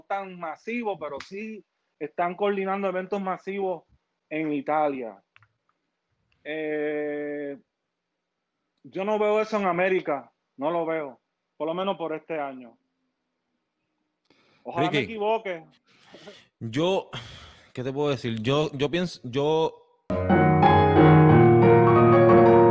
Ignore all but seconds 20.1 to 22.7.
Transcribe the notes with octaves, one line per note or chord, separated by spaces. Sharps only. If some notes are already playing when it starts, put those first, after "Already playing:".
Already playing: F#2 D#5
D#3 F#3 F#5
F#2 G#4 G#5
D#3 F#3 F#5
A#2 F#5
F#3 A#3 A#4 A#5
C#6
A#2 D#5 D#6
C#5 C#6
F#3 A#3 C#5 C#6
A#4 A#5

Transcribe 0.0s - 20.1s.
tan masivos, pero sí están coordinando eventos masivos en Italia. Eh, yo no veo eso en América, no lo veo, por lo menos por este año. Ojalá me equivoque. Yo, ¿qué te puedo decir? Yo, yo pienso, yo,